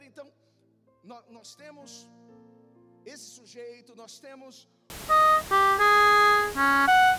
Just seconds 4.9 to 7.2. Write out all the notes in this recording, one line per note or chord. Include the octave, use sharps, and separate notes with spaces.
D#5
G4
G#4
C#4
F#5